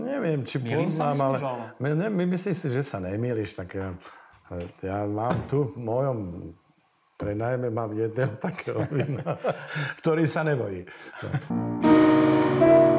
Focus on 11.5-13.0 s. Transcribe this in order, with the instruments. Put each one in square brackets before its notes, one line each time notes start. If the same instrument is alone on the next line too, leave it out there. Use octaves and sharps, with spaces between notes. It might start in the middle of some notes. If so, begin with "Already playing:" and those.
Already playing: [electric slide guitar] F3 A#3 D4 F4
[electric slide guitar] A#3 D4 F#4 A#4 [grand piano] D#4
[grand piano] E4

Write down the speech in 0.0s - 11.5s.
Neviem, či Mýlim poznám, ale myslíš, my, ne, my myslím si, že sa nemýliš. Tak ja, ja mám tu v mojom prenajme mám jedného takého vína, ktorý sa nebojí.